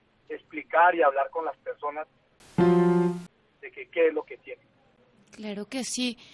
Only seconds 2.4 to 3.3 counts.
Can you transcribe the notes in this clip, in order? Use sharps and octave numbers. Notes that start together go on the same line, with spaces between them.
F3 F#3 F4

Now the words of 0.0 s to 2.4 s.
explicar y hablar con las personas